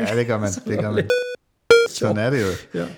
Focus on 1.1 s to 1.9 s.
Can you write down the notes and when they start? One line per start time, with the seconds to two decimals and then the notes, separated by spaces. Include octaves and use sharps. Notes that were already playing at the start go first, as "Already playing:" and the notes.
Already playing: B4
1.71 A#4